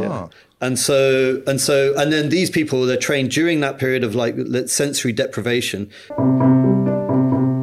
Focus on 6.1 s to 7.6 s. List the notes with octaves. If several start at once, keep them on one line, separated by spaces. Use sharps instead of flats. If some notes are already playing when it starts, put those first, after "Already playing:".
Already playing: D4
C3
C3
G3
D4
C3
C3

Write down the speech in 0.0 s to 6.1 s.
Yeah. And so, and so, and then these people they're trained during that period of like sensory deprivation